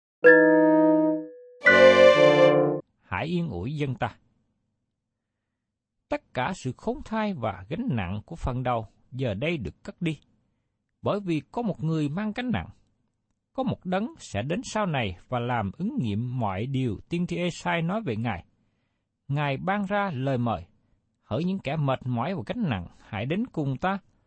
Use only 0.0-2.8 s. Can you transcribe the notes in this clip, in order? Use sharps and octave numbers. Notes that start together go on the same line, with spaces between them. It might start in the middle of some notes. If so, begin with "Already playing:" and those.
E3 D#4 B4 G#6 A6
F#2 A#3 C5 D5 F#6 B6
D3 D#3 F3